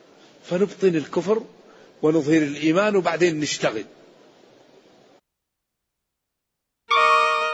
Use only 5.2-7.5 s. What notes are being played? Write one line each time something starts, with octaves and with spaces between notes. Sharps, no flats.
A#4 D#5 C#6 D6